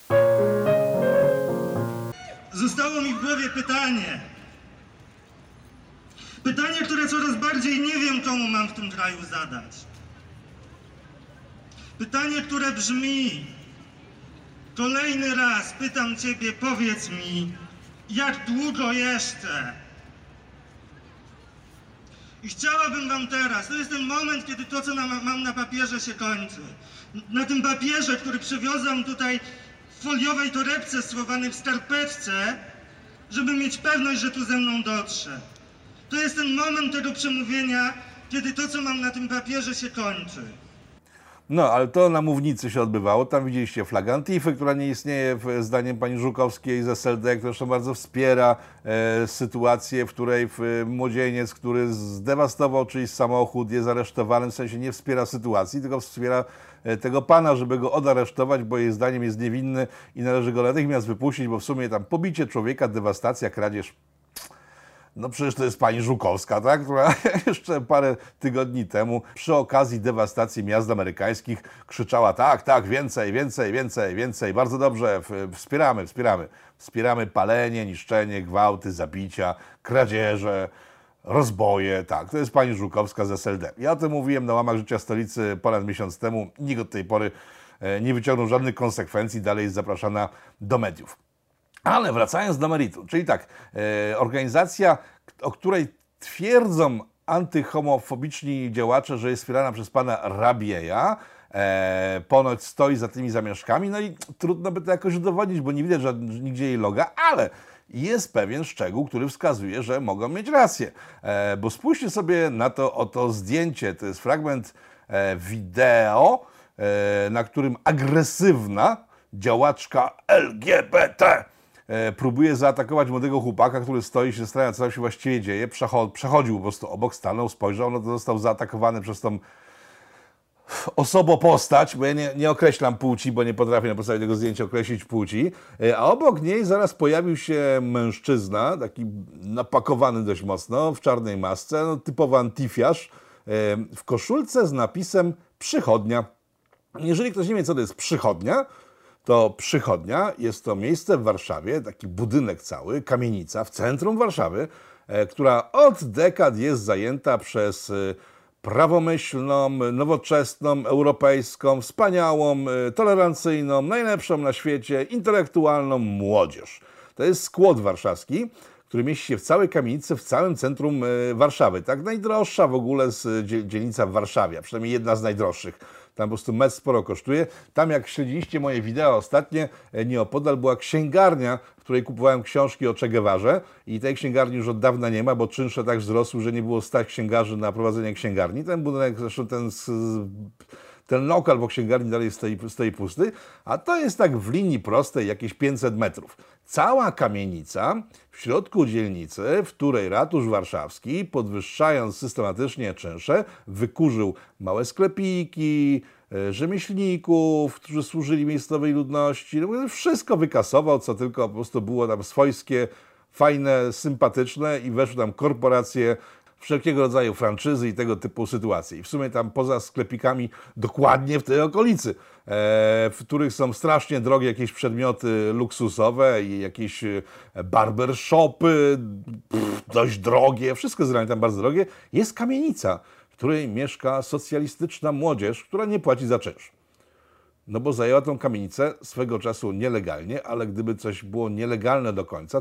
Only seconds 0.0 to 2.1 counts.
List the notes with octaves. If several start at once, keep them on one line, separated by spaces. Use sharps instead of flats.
A#2 C#5
G#3
C#3 D#5
F#3 A#3
C5
C#5
C#3 C5
F3 A#3
A#2